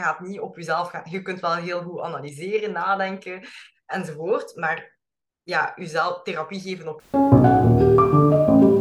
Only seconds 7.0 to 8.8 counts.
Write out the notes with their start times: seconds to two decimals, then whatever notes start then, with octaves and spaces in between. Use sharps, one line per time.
7.14 C#4
7.32 B1
7.44 F#5
7.63 D#1
7.80 G4
7.98 D6
8.13 D3
8.32 D#5
8.48 A1
8.62 G3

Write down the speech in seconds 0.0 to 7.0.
gaat niet op jezelf gaan. Je kunt wel heel goed analyseren, nadenken enzovoort. Maar ja, jezelf, therapie geven op